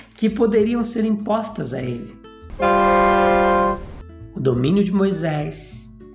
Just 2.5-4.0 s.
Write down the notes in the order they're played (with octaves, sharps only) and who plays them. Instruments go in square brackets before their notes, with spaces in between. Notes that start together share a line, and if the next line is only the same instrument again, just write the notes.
[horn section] G3 F4 C5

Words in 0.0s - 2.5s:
que poderiam ser impostas a ele.